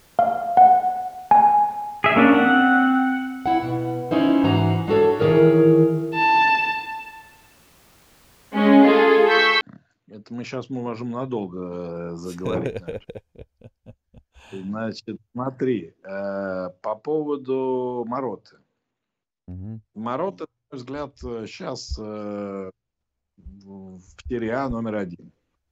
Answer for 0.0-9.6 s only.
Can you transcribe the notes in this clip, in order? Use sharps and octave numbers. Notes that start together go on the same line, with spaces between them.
F5
F#5
G#5
G#4 E5
A#3 C#4 D4
C4 F#5
E4 F#5
B2
C#4 D#4 E4 C5
G#2 E3 F#4 C5 A#5
G#3 D4 F#4 A4 C#5
D#3 E3 C#4 G#4 A#4 C#5
A5
G#3 C#4
F4 G#4 A4
C#6 E6 G6 B6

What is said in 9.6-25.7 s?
это мы сейчас можем надолго э, заговорить. Значит, смотри, э, по поводу Мороты. Морота, на мой взгляд, сейчас э, в серии А номер один.